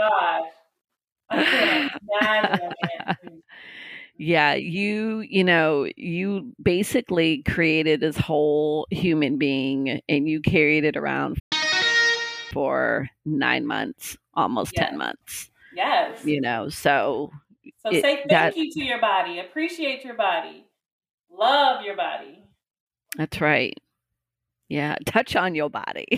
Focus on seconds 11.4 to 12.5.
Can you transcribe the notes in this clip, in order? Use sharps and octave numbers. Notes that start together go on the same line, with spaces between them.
D#4
D#5
F#4
A#4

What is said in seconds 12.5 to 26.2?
for nine months, almost Yes. 10 months, Yes. you know, so So it- say thank that- you to your body. Appreciate your body. Love your body. that's right. Yeah, touch on your body.